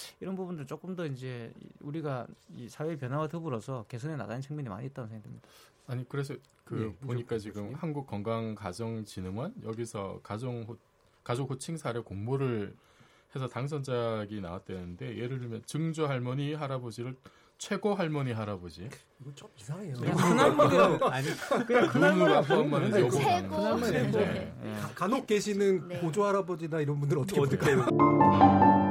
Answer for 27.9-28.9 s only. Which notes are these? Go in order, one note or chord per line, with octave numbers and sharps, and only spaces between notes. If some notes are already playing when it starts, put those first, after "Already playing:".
Already playing: A2 D3 F4
D4 C6
G2 A5
G2 G5
G2 A5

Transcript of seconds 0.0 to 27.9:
이런 부분들 조금 더 이제 우리가 이 사회 변화와 더불어서 개선해 나가는 측면이 많이 있다고 생각됩니다. 아니 그래서 그 네, 보니까 지금 한국 건강 가정진흥원 여기서 가정 호, 가족 호칭 사례 공모를 해서 당선작이 나왔대는데 예를 들면 증조 할머니 할아버지를 최고 할머니 할아버지. 이거 좀 이상해요. 큰할머니로 아니 그냥 큰할머니가 포함하는 여보 큰할머니. 네. 네. 간혹 계시는 네. 고조 할아버지나 이런 분들 어떻게 어떻게 해요?